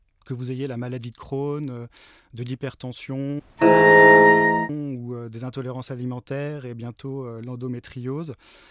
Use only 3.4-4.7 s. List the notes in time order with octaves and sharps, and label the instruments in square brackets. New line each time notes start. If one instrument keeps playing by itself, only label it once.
[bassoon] G#2 [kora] E3 [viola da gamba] A3 [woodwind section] A#5